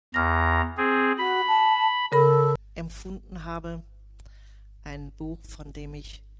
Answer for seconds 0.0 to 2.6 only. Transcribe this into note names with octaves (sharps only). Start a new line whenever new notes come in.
E2 A#5 F6 A#6
C4 G#4
F#4 B5
A5
C#3 A4 A#4 B5